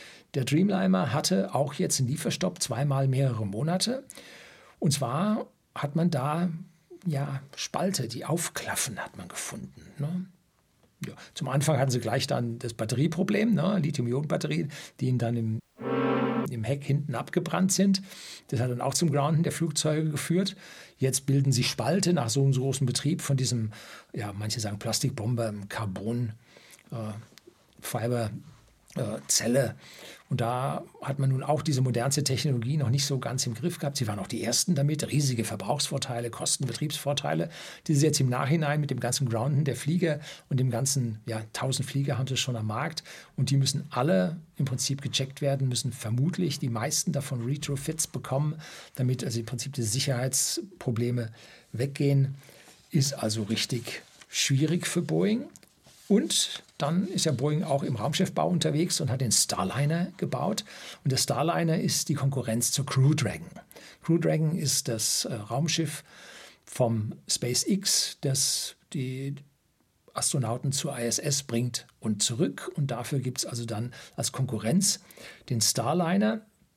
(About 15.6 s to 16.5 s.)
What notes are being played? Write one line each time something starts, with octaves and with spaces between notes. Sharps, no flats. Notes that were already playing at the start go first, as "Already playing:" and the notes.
C3 G3 A3 A#3 C4 C#4